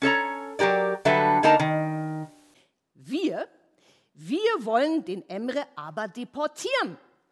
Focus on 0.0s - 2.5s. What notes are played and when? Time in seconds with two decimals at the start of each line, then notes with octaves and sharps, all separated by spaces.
0.02 C#4 A4 C#5 A#5
0.59 F#3 G3 G4 A#4 D5
1.05 D3 F#3 G3 A4 B4 E5
1.43 D3 A#3 D#4 A#4 A5
1.60 D#3